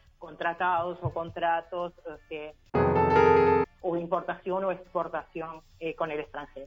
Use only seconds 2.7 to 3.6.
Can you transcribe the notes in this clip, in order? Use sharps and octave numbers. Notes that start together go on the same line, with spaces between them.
F2 C3 D#3 F#3 B3 G#4
A4
A4
G#4 A#4
A4
G#4
A4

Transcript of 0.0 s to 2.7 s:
con tratados o contratos este,